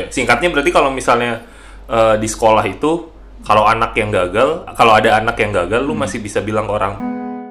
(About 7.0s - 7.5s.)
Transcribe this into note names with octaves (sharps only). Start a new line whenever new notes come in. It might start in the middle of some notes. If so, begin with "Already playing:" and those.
Already playing: G#3 B3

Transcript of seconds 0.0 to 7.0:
singkatnya berarti kalau misalnya eh, di sekolah itu kalau anak yang gagal, kalau ada anak yang gagal, lu masih bisa bilang ke orang